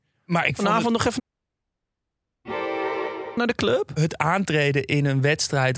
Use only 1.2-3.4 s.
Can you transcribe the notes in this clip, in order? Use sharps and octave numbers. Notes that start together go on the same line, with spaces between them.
E4 G4 A4 A#4 C5 D5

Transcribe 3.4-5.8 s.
naar de club. het aantreden in een wedstrijd